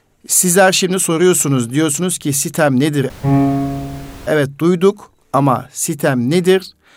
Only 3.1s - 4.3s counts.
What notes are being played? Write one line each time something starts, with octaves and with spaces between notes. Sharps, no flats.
C#3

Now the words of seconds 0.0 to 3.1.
sizler şimdi soruyorsunuz diyorsunuz ki sistem nedir?